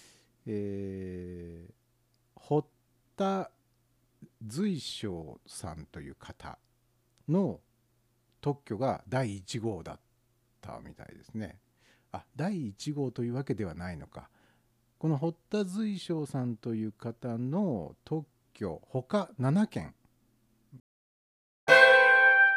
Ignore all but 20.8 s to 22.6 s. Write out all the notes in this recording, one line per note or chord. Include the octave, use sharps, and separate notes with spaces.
A3 B4 C5 G5